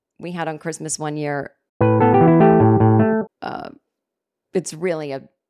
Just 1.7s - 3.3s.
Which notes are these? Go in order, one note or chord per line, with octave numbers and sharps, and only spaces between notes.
A2 B4
B3 A4
G4
E3
E4
A3 G4
A2
A2
A3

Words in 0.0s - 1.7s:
we had on Christmas one year.